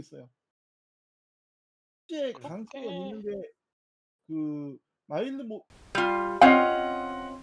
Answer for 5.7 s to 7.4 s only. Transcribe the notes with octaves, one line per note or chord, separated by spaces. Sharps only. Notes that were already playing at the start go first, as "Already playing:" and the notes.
G3 F4
C4 C#4 F4 D#5 F#5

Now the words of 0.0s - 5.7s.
있어요. 실제 가능성이 없는 게그 마일즈 모,